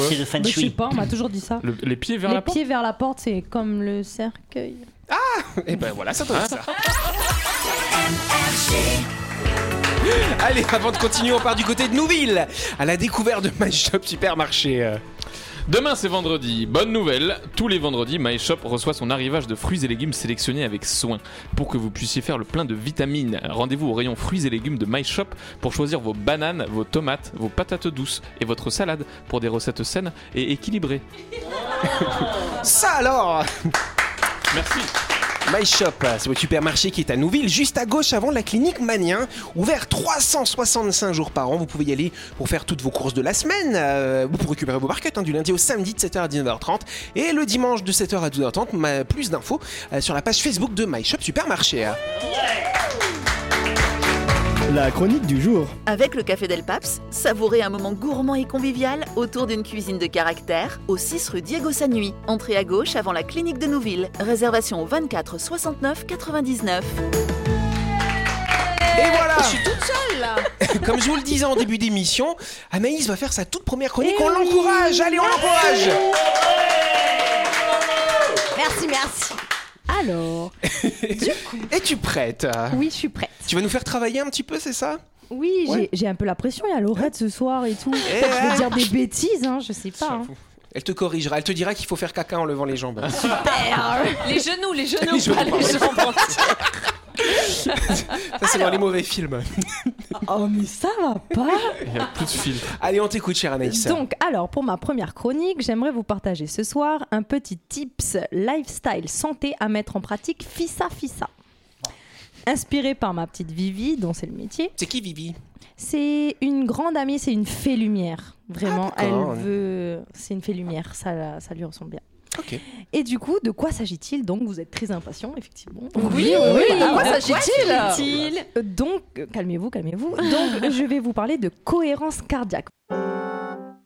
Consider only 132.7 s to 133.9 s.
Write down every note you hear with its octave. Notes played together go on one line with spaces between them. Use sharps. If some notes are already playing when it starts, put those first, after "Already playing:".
F#3 G3 C4 C#4 G4 A4 F#5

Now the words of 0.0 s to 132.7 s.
C'est le feng Mais je sais shui. pas, on m'a toujours dit ça. Le- les pieds vers Les la porte. pieds vers la porte, c'est comme le cercueil. Et ben voilà, ça doit être ça. Allez, avant de continuer, on part du côté de Nouville, à la découverte de My Shop Supermarché. Demain c'est vendredi. Bonne nouvelle, tous les vendredis, MyShop reçoit son arrivage de fruits et légumes sélectionnés avec soin pour que vous puissiez faire le plein de vitamines. Rendez-vous au rayon fruits et légumes de MyShop pour choisir vos bananes, vos tomates, vos patates douces et votre salade pour des recettes saines et équilibrées. Ça alors Merci. My Shop, c'est votre supermarché qui est à Nouville, juste à gauche avant la clinique Manien, ouvert 365 jours par an. Vous pouvez y aller pour faire toutes vos courses de la semaine, euh, ou pour récupérer vos barquettes hein, du lundi au samedi de 7h à 19h30 et le dimanche de 7h à 12h30. Ma- Plus d'infos euh, sur la page Facebook de My Shop Supermarché. La chronique du jour. Avec le Café Del Paps, savourez un moment gourmand et convivial autour d'une cuisine de caractère au 6 rue Diego Sanui. Entrée à gauche avant la clinique de Nouville. Réservation au 24 69 99. Et voilà Je suis toute seule là. Comme je vous le disais en début d'émission, Anaïs va faire sa toute première chronique. Eh on oui. l'encourage Allez, on l'encourage Merci, merci. Alors, Es-tu prête? Oui, je suis prête. Tu vas nous faire travailler un petit peu, c'est ça? Oui, j'ai- Ouais. j'ai un peu la pression. Il y a Laurette ce soir et tout. Eh je ouais. vais dire des bêtises, hein, je sais pas. hein. Elle te corrigera, elle te dira qu'il faut faire caca en levant les jambes. Les genoux, les genoux, Les genoux, pas les jambes. Ça, c'est dans les mauvais films. Oh, mais ça va pas. Il n'y a plus de filtre. Allez, on t'écoute, chère Anaïs. Donc, alors, pour ma première chronique, j'aimerais vous partager ce soir un petit tips lifestyle santé à mettre en pratique fissa fissa. Inspiré par ma petite Vivi, dont c'est le métier. C'est qui Vivi? C'est une grande amie, c'est une fée lumière. Vraiment, Ah, elle veut. C'est une fée lumière, ça, ça lui ressemble bien. Ok. Et du coup, de quoi s'agit-il Donc, vous êtes très impatient, effectivement. Oui, oui, de quoi s'agit-il s'agit-il Donc, euh, calmez-vous, calmez-vous. Donc, je vais vous parler de cohérence cardiaque.